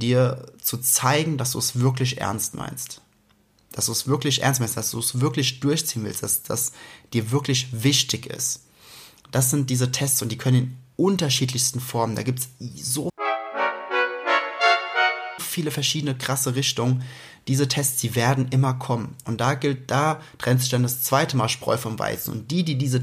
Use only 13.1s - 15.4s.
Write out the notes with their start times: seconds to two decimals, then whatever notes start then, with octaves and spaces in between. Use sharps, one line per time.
13.19 E4 G#4 C#5 E5 G5
13.54 A3 C#4 F#4 A#4 D5
13.89 C#4 F#4 B4
14.23 D4 F4 A#4 C#5 E5
14.59 F#4 A4 C#5 F5
14.94 F#4 A#4 D#5 F#5